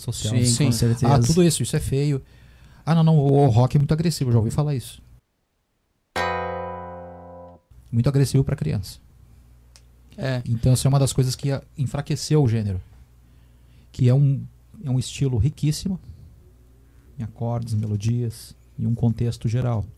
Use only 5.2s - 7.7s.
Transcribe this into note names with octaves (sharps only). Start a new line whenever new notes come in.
F2 C4 F#4 B4 C5 B5 D#6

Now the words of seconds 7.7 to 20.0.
Muito agressivo pra criança. É. Então, isso é uma das coisas que enfraqueceu o gênero. Que é um, é um estilo riquíssimo, em acordes, melodias, em um contexto geral.